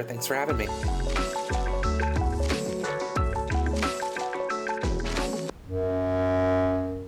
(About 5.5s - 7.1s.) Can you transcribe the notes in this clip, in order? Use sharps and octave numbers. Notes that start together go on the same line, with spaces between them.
F#2